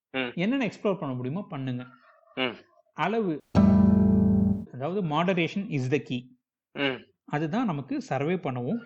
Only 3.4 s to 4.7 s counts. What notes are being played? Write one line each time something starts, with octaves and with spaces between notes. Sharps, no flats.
A1 F2 G3 A3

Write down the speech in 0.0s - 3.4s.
என்னென்ன எக்ஸ்ப்ளோர் பண்ண முடியுமோ பண்ணுங்க. அளவு